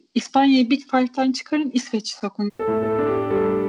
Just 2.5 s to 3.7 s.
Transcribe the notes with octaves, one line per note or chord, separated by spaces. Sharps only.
A4
A2
A4
D4
G4
G3 A4